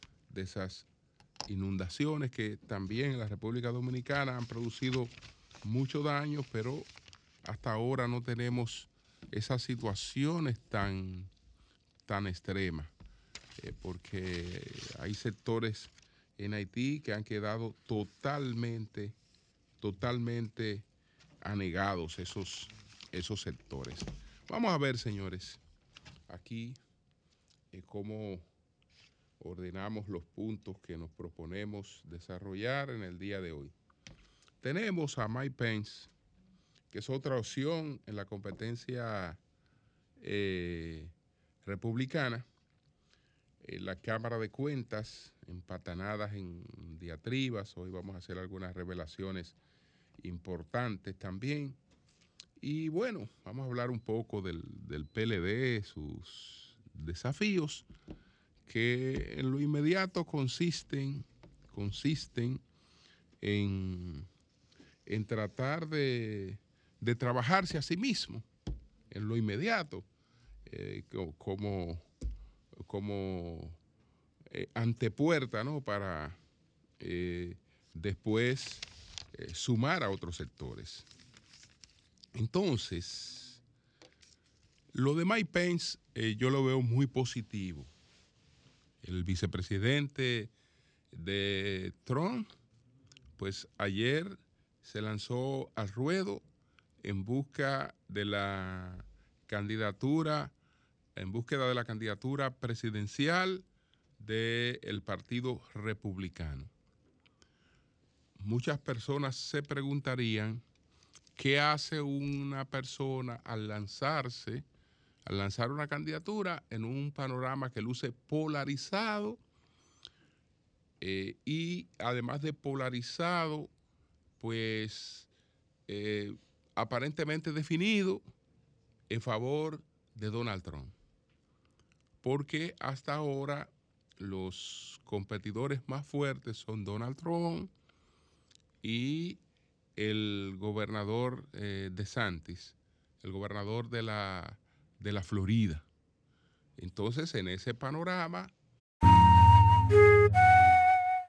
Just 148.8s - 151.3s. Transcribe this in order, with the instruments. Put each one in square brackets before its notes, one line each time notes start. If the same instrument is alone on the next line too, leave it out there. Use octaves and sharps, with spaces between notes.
[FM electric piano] F2 G#2 [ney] A#5
[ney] G#4
F#5